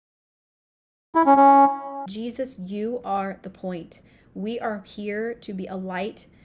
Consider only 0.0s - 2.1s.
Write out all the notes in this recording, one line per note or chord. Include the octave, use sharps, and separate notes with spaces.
E4
C#4
C#4